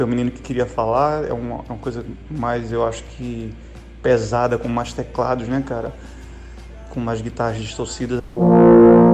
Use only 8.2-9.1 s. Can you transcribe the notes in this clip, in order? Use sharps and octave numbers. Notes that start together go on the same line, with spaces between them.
A#2 F3 A#3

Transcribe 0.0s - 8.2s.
o menino que queria falar, é uma, uma, coisa mais, eu acho que pesada, com mais teclados, né, cara? Com mais guitarras distorcidas,